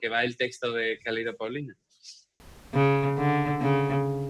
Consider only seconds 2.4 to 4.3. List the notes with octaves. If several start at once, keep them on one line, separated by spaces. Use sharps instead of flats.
C#3
D3
C#3